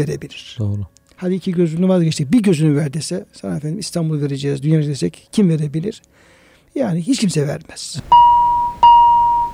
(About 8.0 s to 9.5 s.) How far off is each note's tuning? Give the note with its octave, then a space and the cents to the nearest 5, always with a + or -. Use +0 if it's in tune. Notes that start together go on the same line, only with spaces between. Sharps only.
A#5 +45
A#5 +30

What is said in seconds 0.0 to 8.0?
verebilir? doğru Hadi iki gözünü vazgeçtik bir gözünü ver dese sana efendim İstanbul vereceğiz dünya desek kim verebilir? Yani hiç kimse vermez.